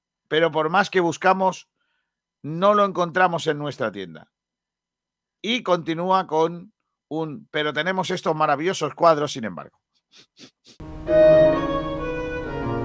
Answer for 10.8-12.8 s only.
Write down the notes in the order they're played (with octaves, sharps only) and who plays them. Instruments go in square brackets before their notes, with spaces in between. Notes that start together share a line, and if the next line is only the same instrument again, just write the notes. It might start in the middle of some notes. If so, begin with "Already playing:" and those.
Already playing: [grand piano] D#3
[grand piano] E3 [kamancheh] D#5
[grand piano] D#3
C#3
D#3
[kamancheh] C#5
B4
[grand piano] C#3 [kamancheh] A#4
[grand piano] A#2